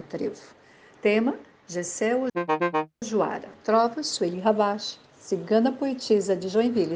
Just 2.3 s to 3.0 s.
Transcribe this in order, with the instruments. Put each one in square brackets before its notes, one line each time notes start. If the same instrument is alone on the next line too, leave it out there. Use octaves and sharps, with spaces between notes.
[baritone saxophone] F3
D#3
F3
D#3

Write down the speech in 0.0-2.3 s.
atrevo. Tema: Gessel